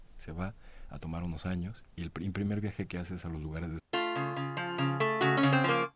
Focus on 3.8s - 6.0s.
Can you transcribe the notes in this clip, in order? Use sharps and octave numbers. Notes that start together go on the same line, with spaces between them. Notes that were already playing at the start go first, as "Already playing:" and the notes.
A3 F4
C#3
C#3
F3
C#3
A3
C#3 F#4
C#4
C#3
C4
F3 A#3